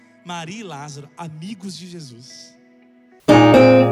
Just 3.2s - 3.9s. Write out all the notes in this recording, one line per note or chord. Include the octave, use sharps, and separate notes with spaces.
A#2 G#3 D#4
C4